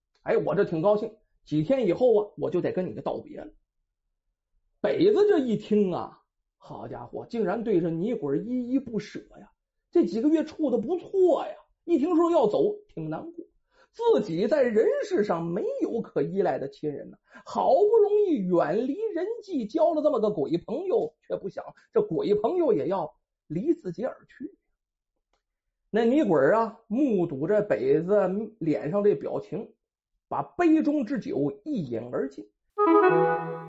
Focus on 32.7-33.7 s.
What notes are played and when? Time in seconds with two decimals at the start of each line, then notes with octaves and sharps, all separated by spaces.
32.78 G#4
32.86 E4
32.94 G#4
33.02 F#4
33.10 E3